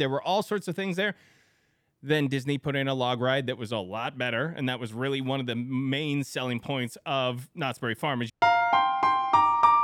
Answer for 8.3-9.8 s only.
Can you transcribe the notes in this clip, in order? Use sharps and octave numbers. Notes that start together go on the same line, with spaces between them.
F5 A#5
G5 C6
G5 C6
A#5 D6
A#5 D6